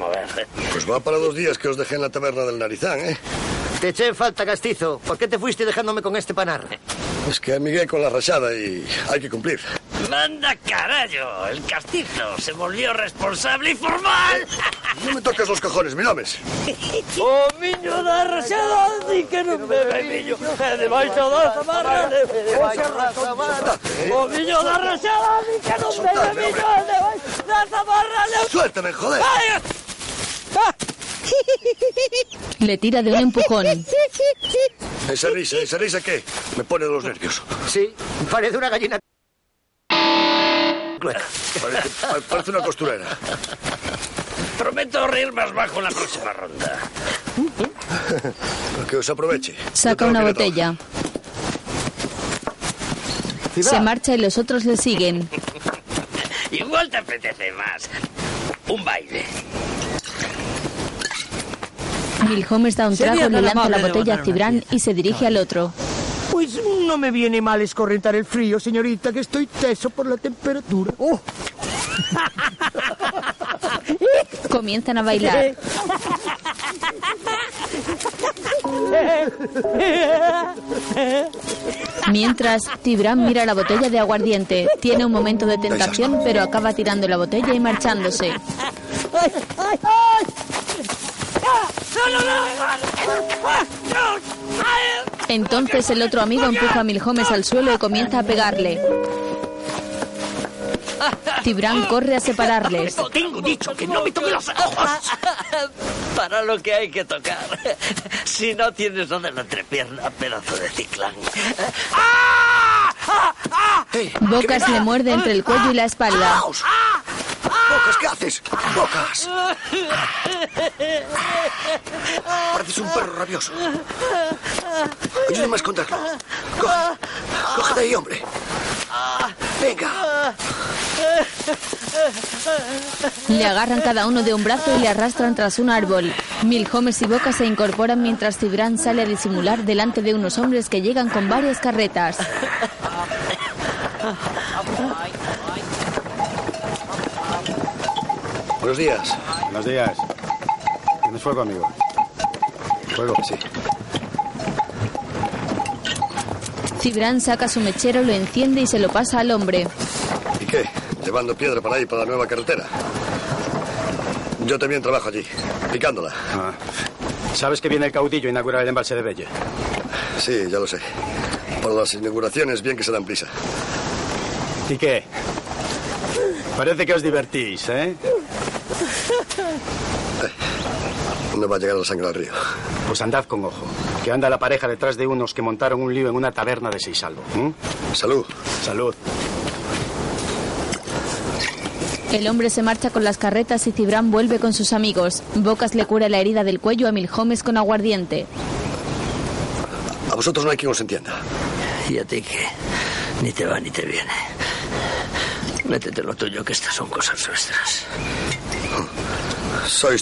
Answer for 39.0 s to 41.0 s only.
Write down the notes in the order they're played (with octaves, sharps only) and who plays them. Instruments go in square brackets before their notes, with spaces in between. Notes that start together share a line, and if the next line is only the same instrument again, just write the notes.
[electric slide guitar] D4 E4 D#5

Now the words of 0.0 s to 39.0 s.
mover. Pues va para dos días que os dejé en la taberna del Narizán, ¿eh? Te eché en falta, castizo. ¿Por qué te fuiste dejándome con este panar? Es que amigué con la rachada y hay que cumplir. Manda carallo, el castizo se volvió responsable y formal. No me toques los cojones, milames. O miño da rachada, di que non bebe miño. E debaixo da zamarra, debaixo da zamarra. O miño da rachada, di que non bebe miño. E debaixo da zamarra, de... Suéltame, joder. Ay, le tira de un empujón. Esa risa, esa risa qué? Me pone de los nervios. Sí, parece una gallina